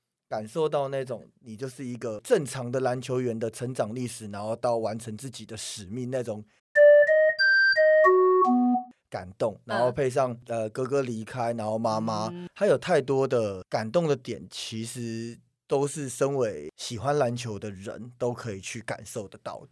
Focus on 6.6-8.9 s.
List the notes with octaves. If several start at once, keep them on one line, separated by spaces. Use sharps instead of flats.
D5
D#5
G6
D#5
F#4
B3